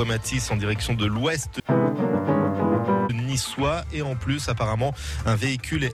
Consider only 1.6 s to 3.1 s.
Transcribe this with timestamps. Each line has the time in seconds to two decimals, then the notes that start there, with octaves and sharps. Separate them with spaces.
1.69 C3 E3 G#3 B3
1.84 D3
1.99 F#3 A#3 D4
2.13 G2
2.27 D#3 G#3 C#4
2.43 G2
2.57 E3 G#3 B3
2.72 A#2
2.87 G3 B3